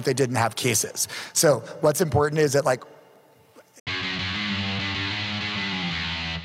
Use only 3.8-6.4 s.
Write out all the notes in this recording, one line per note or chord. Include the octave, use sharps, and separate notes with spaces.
F#2
F#2
F#2
G#2
G2
G2
G2
G#2
G#2
G2
F#2
F2
E2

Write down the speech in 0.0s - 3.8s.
they didn't have cases. So what's important is that like,